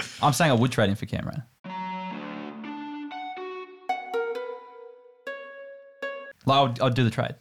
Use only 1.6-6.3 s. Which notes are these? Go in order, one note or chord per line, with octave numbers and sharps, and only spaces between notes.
F#3 A#5
A3 D4
D4
F#5
F#4
F#5
A#4
B4
C#5
C#5